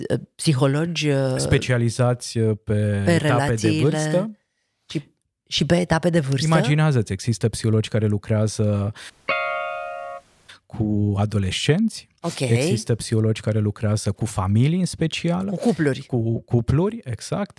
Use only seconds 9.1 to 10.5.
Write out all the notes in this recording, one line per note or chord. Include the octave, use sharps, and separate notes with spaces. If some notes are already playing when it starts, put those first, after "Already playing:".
C#5 D#5 F5